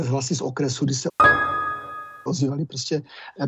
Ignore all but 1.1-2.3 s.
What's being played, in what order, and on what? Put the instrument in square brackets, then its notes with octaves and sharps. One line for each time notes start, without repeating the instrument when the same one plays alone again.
[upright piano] D#6 G#6